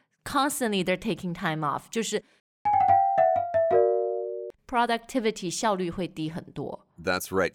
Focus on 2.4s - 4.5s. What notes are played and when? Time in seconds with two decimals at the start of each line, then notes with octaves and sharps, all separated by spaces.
2.65 G#5
2.73 G5
2.80 F#5
2.88 F5 G5
3.18 E5 F#5
3.36 F5
3.54 E5
3.71 F#4 A#4 D5 F5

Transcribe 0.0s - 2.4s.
constantly they're taking time off，就是